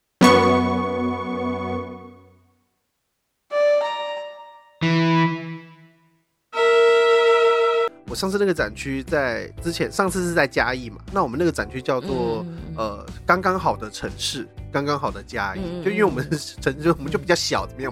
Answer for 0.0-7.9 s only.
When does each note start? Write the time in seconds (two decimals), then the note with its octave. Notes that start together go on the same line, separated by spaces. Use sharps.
0.21 F#2 B3 C#6
3.52 D5
3.82 A#5
4.83 E3
6.54 A#4 E5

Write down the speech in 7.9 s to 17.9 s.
我上次那个展区在之前，上次是在嘉义嘛。那我们那个展区叫做呃刚刚好的城市，刚刚好的嘉义。就因为我们城市，我们就比较小，怎么样？